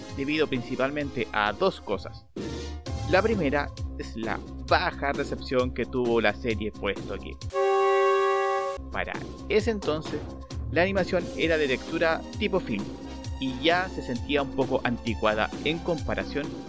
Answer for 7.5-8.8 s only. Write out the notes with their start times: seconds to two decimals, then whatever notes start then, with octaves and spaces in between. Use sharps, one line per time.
7.54 G4 C#5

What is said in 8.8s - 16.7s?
para ese entonces la animación era de lectura tipo film y ya se sentía un poco anticuada en comparación